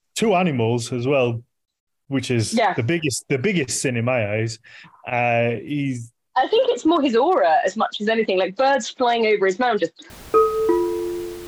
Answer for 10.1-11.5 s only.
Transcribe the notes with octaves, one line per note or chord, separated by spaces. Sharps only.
A4
F4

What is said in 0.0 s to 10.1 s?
to animals as well, which is Yeah. the biggest the biggest sin in my eyes. Uh, he's I think it's more his aura as much as anything. Like birds flying over his mound, just